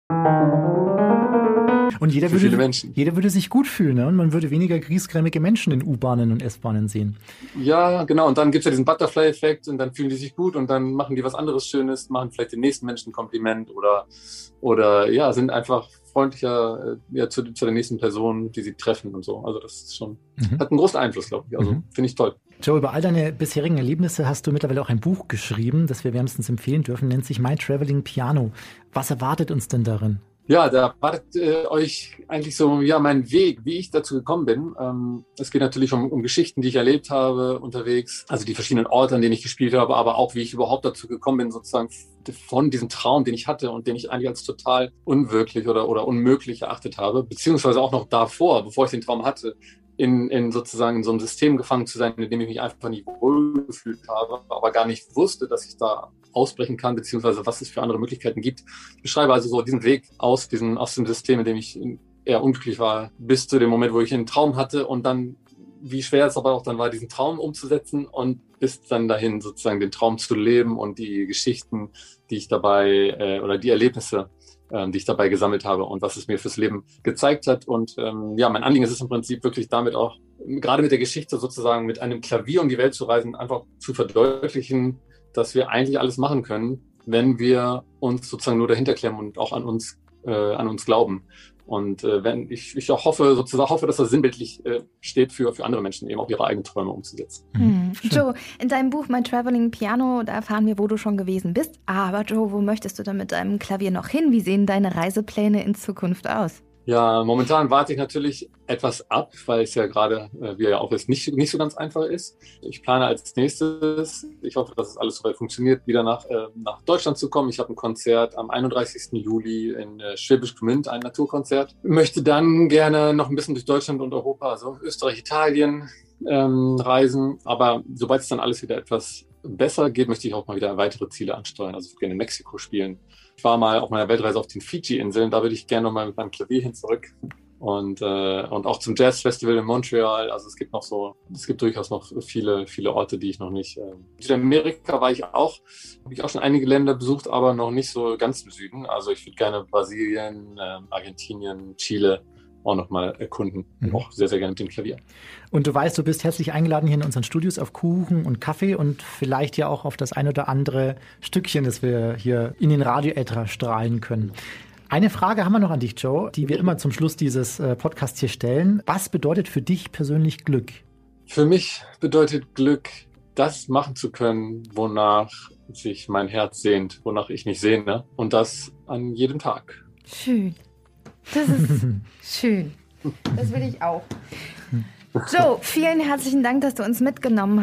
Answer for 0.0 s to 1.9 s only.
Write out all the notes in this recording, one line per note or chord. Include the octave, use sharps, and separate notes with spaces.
E3
D#3
D3
D#3
F3
F#3
G3
G#3
A#3
B3
A#3
A3
A#3
B3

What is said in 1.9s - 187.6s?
Und jeder würde, jeder würde sich gut fühlen, ne? Und man würde weniger griesgrämige Menschen in U-Bahnen und S-Bahnen sehen. Ja, genau. Und dann gibt's ja diesen Butterfly-Effekt und dann fühlen die sich gut und dann machen die was anderes Schönes, machen vielleicht den nächsten Menschen ein Kompliment oder, oder ja, sind einfach freundlicher äh, ja, zu, zu der nächsten Person, die sie treffen und so. Also das ist schon, Mhm. hat einen großen Einfluss, glaube ich. Also Mhm. finde ich toll. Joe, über all deine bisherigen Erlebnisse hast du mittlerweile auch ein Buch geschrieben, das wir wärmstens empfehlen dürfen, nennt sich My Traveling Piano. Was erwartet uns denn darin? Ja, da wartet äh, euch eigentlich so ja mein Weg, wie ich dazu gekommen bin. Ähm, es geht natürlich um, um Geschichten, die ich erlebt habe unterwegs, also die verschiedenen Orte, an denen ich gespielt habe, aber auch wie ich überhaupt dazu gekommen bin, sozusagen von diesem Traum, den ich hatte und den ich eigentlich als total unwirklich oder, oder unmöglich erachtet habe, beziehungsweise auch noch davor, bevor ich den Traum hatte, in, in sozusagen in so einem System gefangen zu sein, in dem ich mich einfach nicht wohlgefühlt habe, aber gar nicht wusste, dass ich da ausbrechen kann, beziehungsweise was es für andere Möglichkeiten gibt. Ich beschreibe also so diesen Weg aus, diesem, aus dem System, in dem ich eher unglücklich war, bis zu dem Moment, wo ich einen Traum hatte und dann, wie schwer es aber auch dann war, diesen Traum umzusetzen und bis dann dahin sozusagen den Traum zu leben und die Geschichten, die ich dabei äh, oder die Erlebnisse, ähm, die ich dabei gesammelt habe und was es mir fürs Leben gezeigt hat. Und ähm, ja, mein Anliegen ist es im Prinzip wirklich damit auch, gerade mit der Geschichte sozusagen mit einem Klavier um die Welt zu reisen, einfach zu verdeutlichen, dass wir eigentlich alles machen können, wenn wir uns sozusagen nur dahinter klemmen und auch an uns, äh, an uns glauben. Und äh, wenn ich, ich auch hoffe, sozusagen hoffe, dass das sinnbildlich äh, steht für, für andere Menschen, eben auch ihre eigenen Träume umzusetzen. Hm. Joe, in deinem Buch My Traveling Piano, da erfahren wir, wo du schon gewesen bist. Aber Joe, wo möchtest du denn mit deinem Klavier noch hin? Wie sehen deine Reisepläne in Zukunft aus? Ja, momentan warte ich natürlich etwas ab, weil es ja gerade, äh, wie ja auch jetzt nicht, nicht so ganz einfach ist. Ich plane als nächstes, ich hoffe, dass es alles soweit funktioniert, wieder nach, äh, nach Deutschland zu kommen. Ich habe ein Konzert am 31. Juli in äh, Schwäbisch Gmünd, ein Naturkonzert. Möchte dann gerne noch ein bisschen durch Deutschland und Europa, also Österreich, Italien ähm, reisen. Aber sobald es dann alles wieder etwas besser geht, möchte ich auch mal wieder weitere Ziele ansteuern. Also gerne in Mexiko spielen. Ich war mal auf meiner Weltreise auf den Fiji-Inseln, da würde ich gerne nochmal mit meinem Klavier hin zurück. Und, äh, und auch zum Jazz-Festival in Montreal. Also es gibt noch so, es gibt durchaus noch viele, viele Orte, die ich noch nicht. Äh, Südamerika war ich auch, habe ich auch schon einige Länder besucht, aber noch nicht so ganz im Süden. Also ich würde gerne Brasilien, äh, Argentinien, Chile auch nochmal erkunden. Mhm. Auch sehr, sehr gerne mit dem Klavier. Und du weißt, du bist herzlich eingeladen hier in unseren Studios auf Kuchen und Kaffee und vielleicht ja auch auf das ein oder andere Stückchen, das wir hier in den Radioäther strahlen können. Eine Frage haben wir noch an dich, Joe, die wir immer zum Schluss dieses äh, Podcasts hier stellen. Was bedeutet für dich persönlich Glück? Für mich bedeutet Glück, das machen zu können, wonach sich mein Herz sehnt, wonach ich mich sehne. Und das an jedem Tag. Schön. Das ist schön. Das will ich auch. Joe, vielen herzlichen Dank, dass du uns mitgenommen